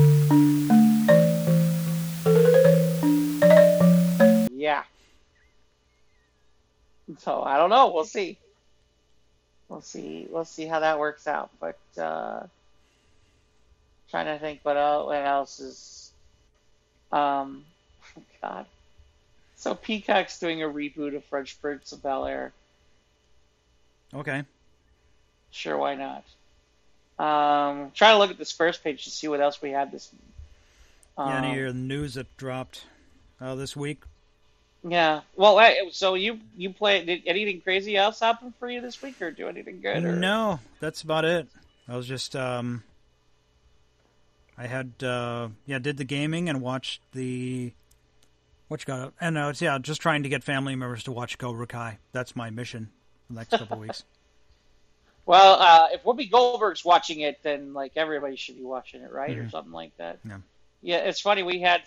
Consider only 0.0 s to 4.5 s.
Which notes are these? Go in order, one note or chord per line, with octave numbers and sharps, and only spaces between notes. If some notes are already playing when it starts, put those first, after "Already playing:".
Already playing: D3
D4
A3
E3 D5
E3
E3
E3 A4
A#4
B4
C5
E3 C#5
D4
F3 D5
D#5
D5
F3
A3 C#5